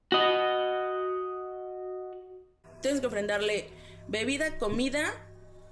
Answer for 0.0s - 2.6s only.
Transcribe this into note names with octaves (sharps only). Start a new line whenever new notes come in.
F#4 D#5